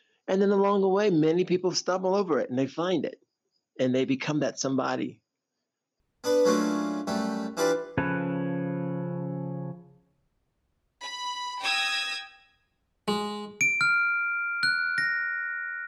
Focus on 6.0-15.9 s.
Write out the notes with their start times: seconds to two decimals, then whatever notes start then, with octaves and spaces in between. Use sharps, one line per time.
6.24 B3 D4 B4
6.45 F#3 A3 A#3 C#4 D4 F4
7.07 F#2 G3 A3
7.57 E3 D4 F4 G4 B4 D5
7.98 C#3 F3 C#4 A4 B4
11.02 B5
11.63 G5 D#6 E6 G#6 A#6
13.08 G#3
13.61 D7
13.81 F6
14.63 F#6
14.98 A#6